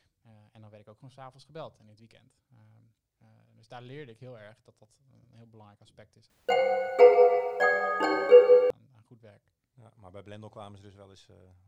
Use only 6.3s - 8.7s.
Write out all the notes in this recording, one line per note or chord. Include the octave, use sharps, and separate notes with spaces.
C5 F#5 G5
G#4 B4 F5 F#5 A#5
D5 F#5 G5 D#6
D#4 G4 C#5 G5
G#4 B4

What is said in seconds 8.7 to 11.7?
aan, aan goed werk. Ja, maar bij Blendel kwamen ze dus wel eens...